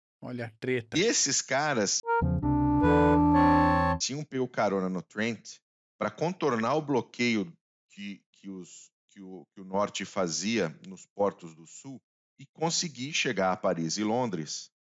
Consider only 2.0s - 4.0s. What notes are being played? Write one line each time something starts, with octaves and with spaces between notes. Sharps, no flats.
A#4
E2 C#3 F3
C#2 C3 D4
E2 D3 E3 B4
C4 C#5 A5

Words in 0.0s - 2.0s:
Olha a treta. E esses caras